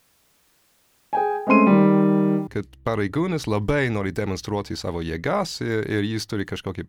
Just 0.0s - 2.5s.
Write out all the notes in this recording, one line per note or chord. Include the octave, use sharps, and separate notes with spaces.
G#4 G5 G#5
G#3 A3 C4 C#4 C6 D#7
D#3 G3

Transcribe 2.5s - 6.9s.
kad pareigūnas labai nori demonstruoti savo jėgas ir, ir jis turi kažkokį